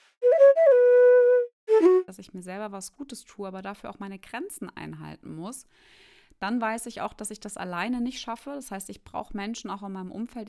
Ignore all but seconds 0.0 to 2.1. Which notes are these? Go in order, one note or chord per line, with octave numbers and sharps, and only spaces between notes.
B4
E5
C#5
E5
C#5
B4
A4
E4
F#4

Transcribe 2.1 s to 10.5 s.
dass ich mir selber was Gutes tue, aber dafür auch meine Grenzen einhalten muss. Dann weiß ich auch, dass ich das alleine nicht schaffe. Das heißt, ich brauche Menschen auch in meinem Umfeld.